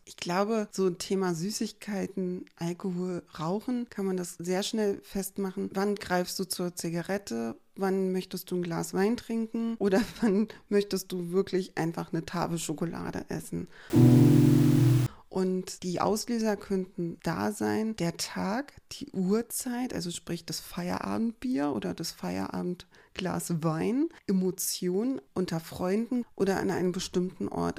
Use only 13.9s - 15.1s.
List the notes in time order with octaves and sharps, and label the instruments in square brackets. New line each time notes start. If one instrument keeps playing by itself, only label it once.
[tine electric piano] B2 D3 B3 D4 E4